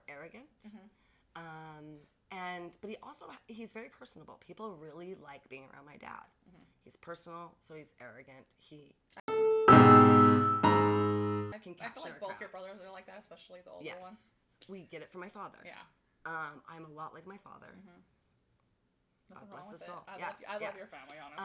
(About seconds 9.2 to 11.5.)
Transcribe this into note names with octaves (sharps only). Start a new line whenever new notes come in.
A4
G#2 B2 G4 E6
G#2 A#5 B5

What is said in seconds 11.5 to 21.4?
I, can I feel like both crowd. your brothers are like that, especially the older Yes, one. we get it from my father. Yeah. Um, I'm a lot like my father. God bless us it. soul. I Yeah, love I love yeah. your family, honestly.